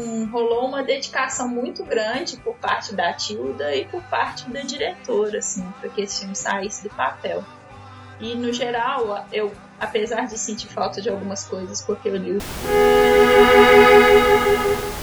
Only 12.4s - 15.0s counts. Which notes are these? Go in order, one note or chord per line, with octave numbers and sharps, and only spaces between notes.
B3 G#4